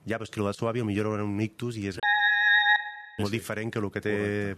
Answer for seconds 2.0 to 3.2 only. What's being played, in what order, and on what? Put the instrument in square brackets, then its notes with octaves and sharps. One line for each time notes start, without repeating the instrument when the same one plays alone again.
[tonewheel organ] G#5 A#6